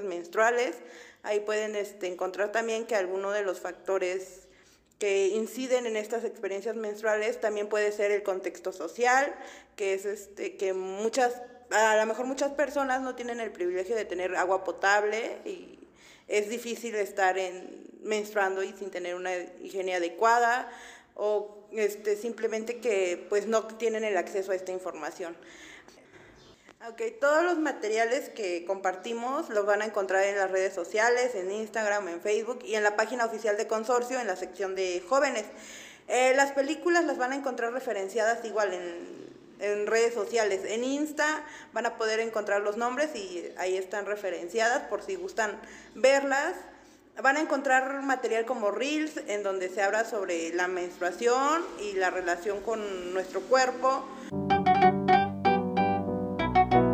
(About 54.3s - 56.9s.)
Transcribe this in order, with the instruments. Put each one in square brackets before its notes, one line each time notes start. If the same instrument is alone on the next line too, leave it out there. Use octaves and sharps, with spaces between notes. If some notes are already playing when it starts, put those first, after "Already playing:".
Already playing: [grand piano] F#2 D3 G3
[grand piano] F#2 [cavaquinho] G4
[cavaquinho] F#4
G4
[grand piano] D3 G3 [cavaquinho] F#4
[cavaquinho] F#4
[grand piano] G2 [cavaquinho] G4
[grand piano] F#3 B3 [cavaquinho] G4
[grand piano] G2 [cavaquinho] G4
[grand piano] F#3 B3
[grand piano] B1 [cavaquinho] E4
[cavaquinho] F#4
[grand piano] B2 F#3 B3 E4 [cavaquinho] F#4